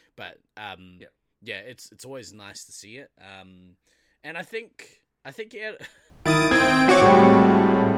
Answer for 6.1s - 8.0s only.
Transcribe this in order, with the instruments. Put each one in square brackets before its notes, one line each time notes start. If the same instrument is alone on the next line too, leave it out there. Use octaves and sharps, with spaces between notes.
[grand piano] D#3 E4 [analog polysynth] D#6 A6 D7
[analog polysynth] C4 G5 D7 [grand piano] G#6
[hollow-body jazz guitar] F#4 C#5 [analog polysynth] F#5 C#6 D6
[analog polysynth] A2 [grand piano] G3 G#3 C4